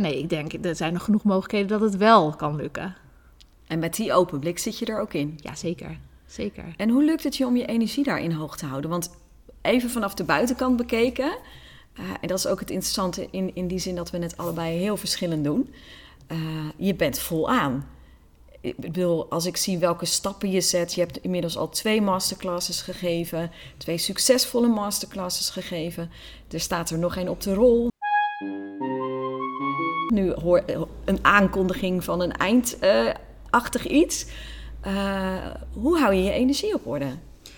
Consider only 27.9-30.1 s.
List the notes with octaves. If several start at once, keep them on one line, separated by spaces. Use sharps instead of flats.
G#5
G2
C3 A#5
C6
C6
C#6
C6
C#3 C#6
E3